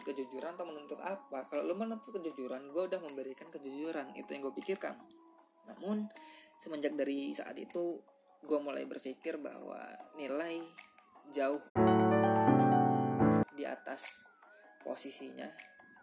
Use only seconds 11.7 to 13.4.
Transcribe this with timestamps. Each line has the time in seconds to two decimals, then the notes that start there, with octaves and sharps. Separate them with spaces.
11.75 A2 F#3 A3 E4
11.87 F#5
11.99 F#5
12.11 D5
12.23 G5
12.36 A5
12.47 C3 F#3 A3 D4 G5
12.59 G5
12.72 F#5
13.19 A2 E3 A3 D4